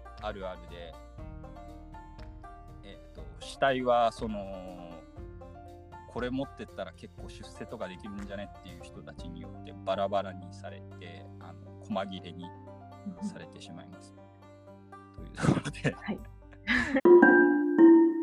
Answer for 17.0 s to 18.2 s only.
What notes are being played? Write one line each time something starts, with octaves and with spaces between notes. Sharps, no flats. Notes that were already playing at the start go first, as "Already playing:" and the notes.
F4
D4
E4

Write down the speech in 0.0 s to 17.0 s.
あるあるでえっ、と死体はそのこれ持ってったら結構出世とかできるんじゃねっていう人たちによってバラバラにされてあの細切れにされてしまいます。というところではい。